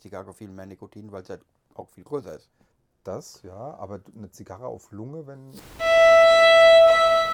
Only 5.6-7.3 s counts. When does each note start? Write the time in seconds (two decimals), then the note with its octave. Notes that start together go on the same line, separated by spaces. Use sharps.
5.81 E5
6.88 E5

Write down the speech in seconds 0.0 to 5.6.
Zigarre viel mehr Nikotin, weil sie halt auch viel größer ist. Das, ja, aber eine Zigarre auf Lunge, wenn